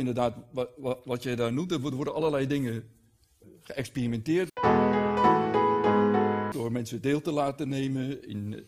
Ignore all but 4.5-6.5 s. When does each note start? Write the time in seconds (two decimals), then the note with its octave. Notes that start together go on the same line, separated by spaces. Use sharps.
4.57 B4
4.63 E2 B2 G#3 B3 F#4 A4
4.93 G#4
5.17 B4
5.24 A2 E3 A3 F#4 A4
5.54 G#4 B4
5.84 G#2 G#3 B3 G#4 B4
6.14 F#4 A4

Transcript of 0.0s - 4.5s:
inderdaad, wat, wat, wat je daar noemt, er worden allerlei dingen geëxperimenteerd